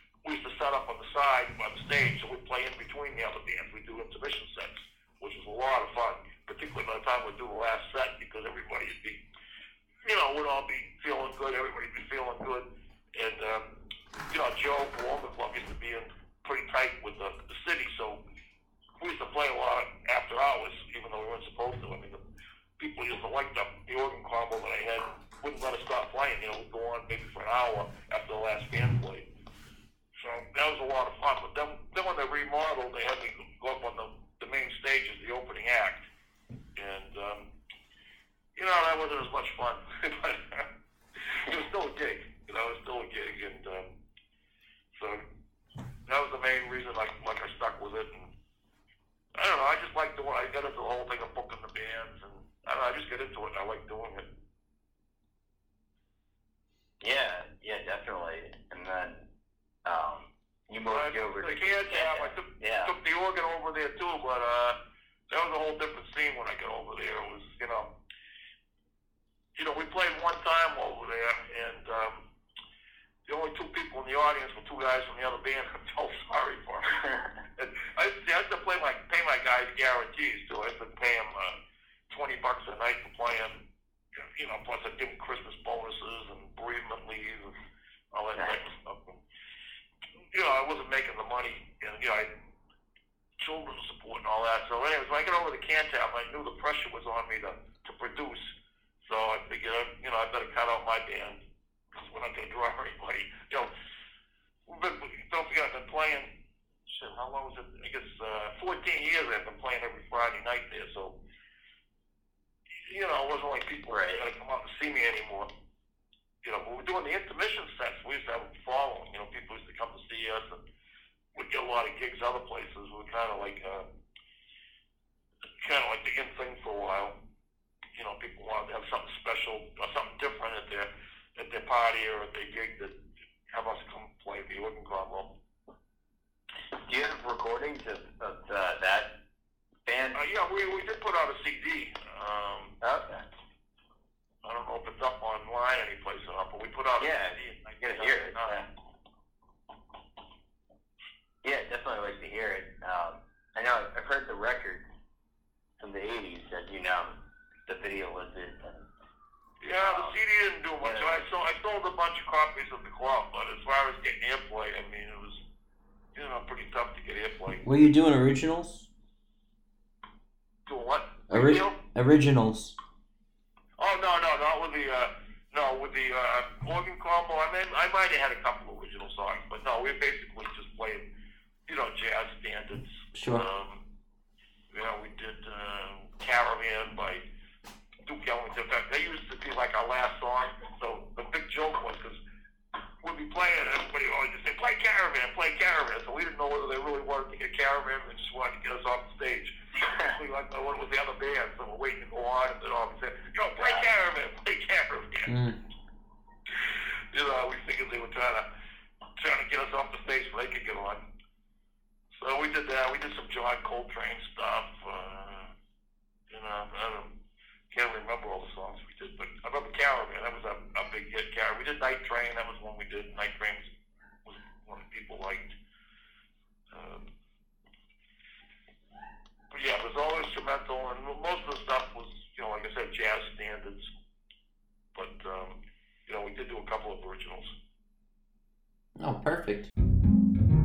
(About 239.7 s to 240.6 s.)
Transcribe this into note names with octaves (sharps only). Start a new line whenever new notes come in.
F1 B1 F#2
E2 F#3 G#3 C4
F2 A2
D1 A1 B2 D#3